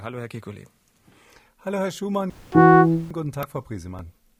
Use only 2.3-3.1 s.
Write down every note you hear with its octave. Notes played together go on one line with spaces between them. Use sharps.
E3 F#4